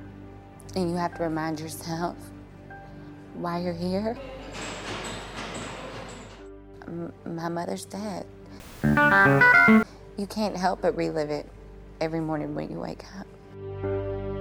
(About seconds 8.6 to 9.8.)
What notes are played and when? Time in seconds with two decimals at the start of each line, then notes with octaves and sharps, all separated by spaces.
8.84 D2
8.97 D4
9.11 G3
9.25 C#3
9.41 B4
9.54 F5
9.68 A3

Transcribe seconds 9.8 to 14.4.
You can't help but relive it every morning when you wake up.